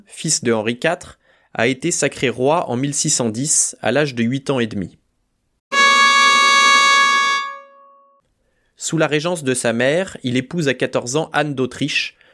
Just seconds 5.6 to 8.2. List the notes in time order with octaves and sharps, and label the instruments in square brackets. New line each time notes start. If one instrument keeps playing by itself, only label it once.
[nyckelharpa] C#5 D6